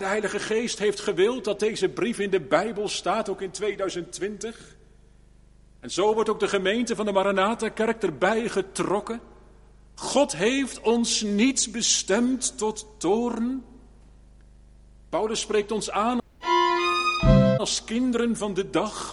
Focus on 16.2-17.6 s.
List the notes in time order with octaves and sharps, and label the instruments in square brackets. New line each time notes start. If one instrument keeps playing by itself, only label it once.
[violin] F4 B5
D#6
[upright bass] C3 G3 [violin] C5 E5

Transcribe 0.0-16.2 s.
de Heilige Geest heeft gewild dat deze brief in de Bijbel staat, ook in 2020. En zo wordt ook de gemeente van de Maranatha-kerk erbij getrokken. God heeft ons niet bestemd tot toorn. Paulus spreekt ons aan